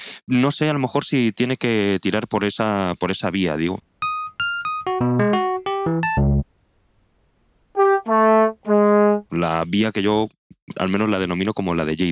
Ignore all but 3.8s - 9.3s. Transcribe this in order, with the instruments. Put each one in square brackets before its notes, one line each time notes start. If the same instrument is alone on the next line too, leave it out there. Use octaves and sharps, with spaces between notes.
[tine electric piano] D#6
F6
D#6
F#4
B2
G#3
F#4
G4
E3
A5
C#2
[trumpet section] G4
A3
G#3